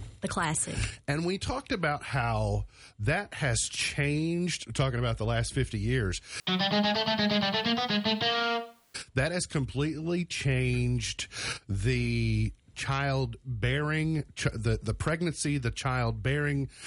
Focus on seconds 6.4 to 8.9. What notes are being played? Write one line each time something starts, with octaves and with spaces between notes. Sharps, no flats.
F#3
G3
G#3
G#3
A3
A3
G#3
G#3
G3
A3
A#3
B3
G#3
A3
A#3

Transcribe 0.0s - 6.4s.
the classic. And we talked about how that has changed, talking about the last 50 years,